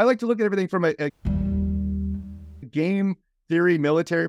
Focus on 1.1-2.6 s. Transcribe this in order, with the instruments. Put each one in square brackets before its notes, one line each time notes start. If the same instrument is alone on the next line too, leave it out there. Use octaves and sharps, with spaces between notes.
[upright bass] D#2 G3